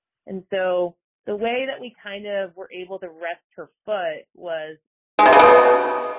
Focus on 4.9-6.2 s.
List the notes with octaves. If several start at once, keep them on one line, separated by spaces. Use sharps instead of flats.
G#3
C3
C#3
B2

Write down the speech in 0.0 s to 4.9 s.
And so the way that we kind of were able to rest her foot was